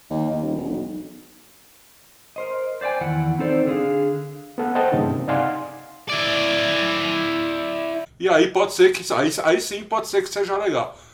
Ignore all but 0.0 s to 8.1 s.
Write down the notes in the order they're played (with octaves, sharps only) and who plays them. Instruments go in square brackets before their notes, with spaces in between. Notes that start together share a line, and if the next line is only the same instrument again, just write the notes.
[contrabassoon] D#2
D#2
D#1
E1
B1
[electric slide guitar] A#4 C5 D#5
C5 D5 F5 G5 G#5
E2 D#3 E4 F#5
C4 D#4 A4 C5 D5
D3 G#4 F5
[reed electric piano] B3 A4 F#5
C5 D#5 F#5 G5 A5
G2 C#3 A#3 D#4
C3
D#4 D5 F5 F#5 G#5 C6
[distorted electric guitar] E4 D5